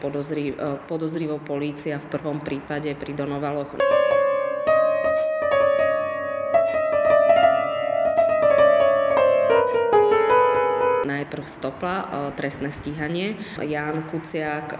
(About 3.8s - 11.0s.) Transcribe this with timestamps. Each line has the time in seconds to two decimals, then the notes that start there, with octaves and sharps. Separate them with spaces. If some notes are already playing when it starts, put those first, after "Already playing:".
Already playing: C5 C#5
3.91 D5
4.11 C#5
4.67 D#5
5.04 D#5
5.42 D5
5.51 C#5
5.60 D5
5.79 D#5
6.54 E5
6.74 D#5
6.92 D5
7.05 D#5
7.10 D5
7.29 E5
7.36 F5
7.43 E5
8.05 D#5
8.17 E5
8.29 D#5
8.42 D5
8.50 C#5
8.58 D5
8.80 C#5
9.10 C#5
9.17 C5
9.50 A#4
9.54 B4
9.74 A#4
9.93 G#4
10.11 A4
10.30 B4
10.55 B4
10.81 B4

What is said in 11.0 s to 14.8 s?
najprv stopla trestné stíhanie. Ján Kuciak